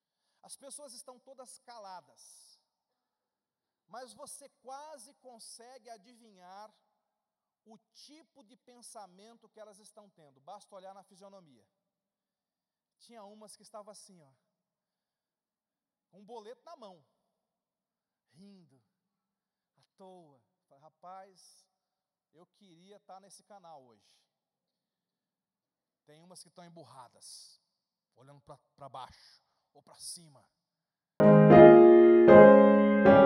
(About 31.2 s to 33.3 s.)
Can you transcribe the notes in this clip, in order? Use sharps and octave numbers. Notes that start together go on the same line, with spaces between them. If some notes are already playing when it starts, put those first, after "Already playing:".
Already playing: D#3 G#3 C4 D#4 A#4
A#3 F4 G#4 D#5
G#3 C#4 G#4 C5
G3 C#4 G4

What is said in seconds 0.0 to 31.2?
As pessoas estão todas caladas, mas você quase consegue adivinhar o tipo de pensamento que elas estão tendo, basta olhar na fisionomia. Tinha umas que estavam assim, ó com um boleto na mão, rindo, à toa. Falei, rapaz, eu queria estar nesse canal hoje. Tem umas que estão emburradas, olhando para baixo ou para cima.